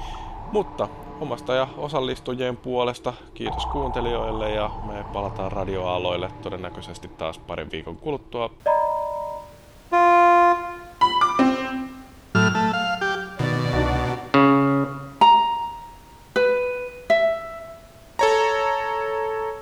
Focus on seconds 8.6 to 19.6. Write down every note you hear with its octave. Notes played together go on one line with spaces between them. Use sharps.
D5 D#5 A#5 B5
F4
B5
D6
C4
A2 F#3 F6
A3
F5
G4
B2 D#3 D5
C2 D4 D#4 F#4
C#3
A#5
B4
E5
A4 C#5 A#5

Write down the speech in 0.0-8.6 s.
Mutta omasta ja osallistujien puolesta kiitos kuuntelijoille ja me palataan radioaloille todennäköisesti taas parin viikon kuluttua.